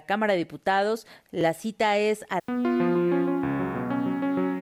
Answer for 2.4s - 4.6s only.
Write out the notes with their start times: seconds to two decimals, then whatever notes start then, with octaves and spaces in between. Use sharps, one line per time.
2.48 B3
2.65 F4
2.80 F3
2.95 F4
3.12 C#4
3.28 C#4
3.43 C#2
3.59 F#3
3.75 B2
3.90 C#4
4.06 F#3
4.22 C#4
4.37 F#3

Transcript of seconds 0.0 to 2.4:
Cámara de Diputados. La cita es a